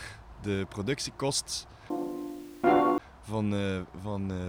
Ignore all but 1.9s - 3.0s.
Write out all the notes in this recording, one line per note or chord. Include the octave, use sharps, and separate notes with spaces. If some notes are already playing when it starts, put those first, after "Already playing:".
Already playing: B3 D4 F4
B3 D4 F4 F#4 F5